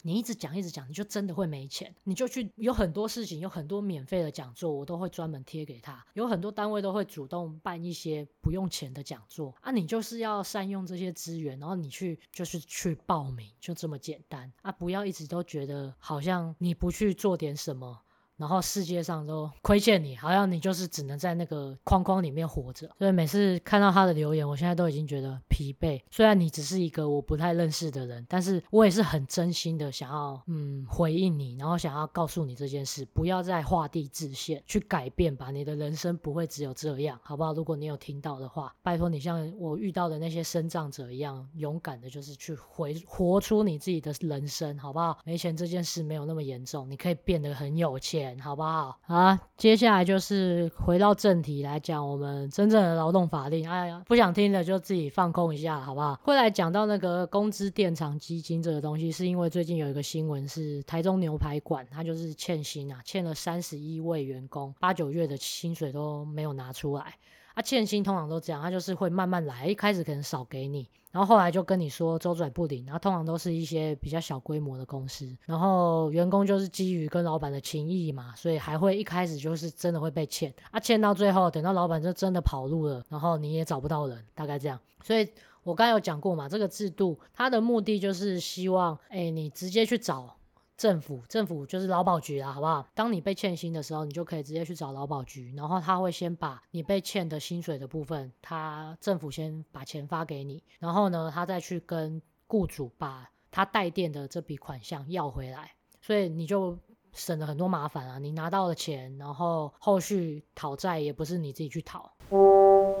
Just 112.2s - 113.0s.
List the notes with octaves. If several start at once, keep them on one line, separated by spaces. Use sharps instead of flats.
G3